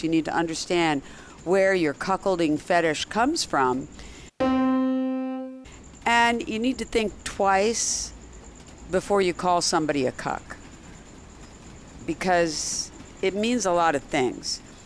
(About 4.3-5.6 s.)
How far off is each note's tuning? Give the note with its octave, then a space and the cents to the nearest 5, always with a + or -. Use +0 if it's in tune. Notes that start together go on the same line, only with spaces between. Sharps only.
C4 -10